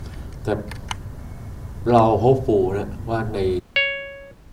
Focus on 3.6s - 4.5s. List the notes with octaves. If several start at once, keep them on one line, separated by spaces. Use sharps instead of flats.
C#5